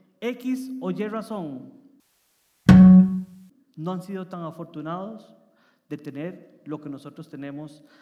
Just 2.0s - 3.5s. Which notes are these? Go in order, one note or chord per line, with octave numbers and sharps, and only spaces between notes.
F#3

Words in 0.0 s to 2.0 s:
X o Y razón